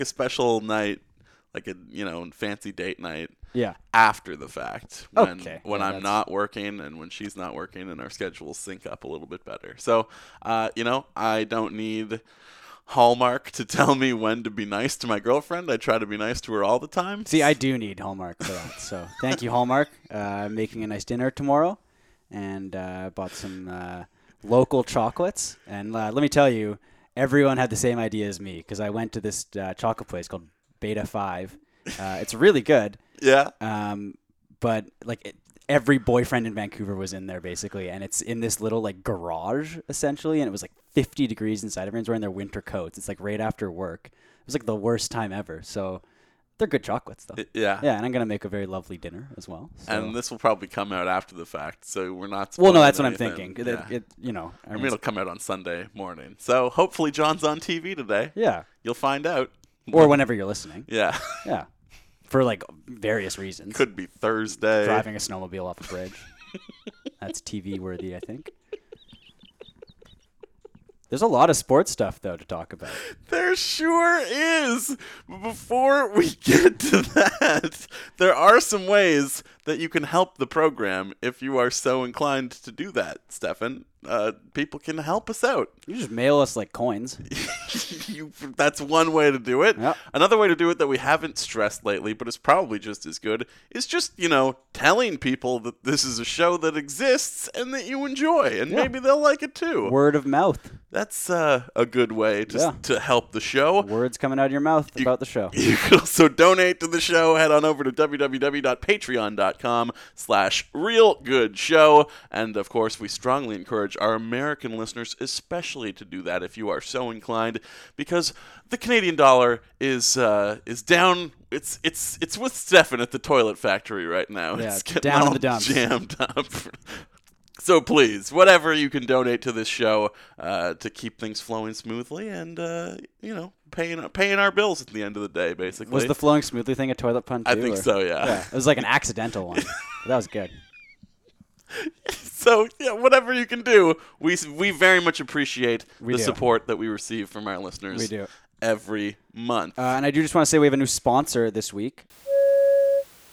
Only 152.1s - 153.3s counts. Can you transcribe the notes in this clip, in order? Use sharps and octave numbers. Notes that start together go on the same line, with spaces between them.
C#5